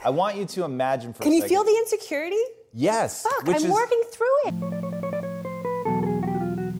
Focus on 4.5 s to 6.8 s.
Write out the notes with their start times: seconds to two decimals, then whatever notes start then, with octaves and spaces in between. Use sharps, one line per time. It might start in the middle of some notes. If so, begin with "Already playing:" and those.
Already playing: A2 F3
4.62 C#5
4.72 D5
4.83 C#5
4.93 D5
5.03 C#5
5.13 D5
5.23 C#5
5.45 C5
5.65 B4
5.85 E2 B2 F#3 A4
6.03 A4
6.06 G#4
6.23 F#4
6.27 G4
6.35 F#4
6.41 F4
6.58 F#4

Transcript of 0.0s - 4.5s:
I want you to imagine for Can you feel the insecurity? Yes. Fuck, I'm is, working through it.